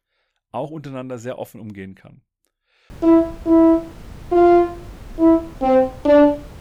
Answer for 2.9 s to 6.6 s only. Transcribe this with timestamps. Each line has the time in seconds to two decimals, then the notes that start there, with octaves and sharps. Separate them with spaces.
3.02 E4
3.46 E4
4.32 F4
5.19 E4
5.62 C4
6.05 D4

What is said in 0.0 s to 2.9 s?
auch untereinander sehr offen umgehen kann.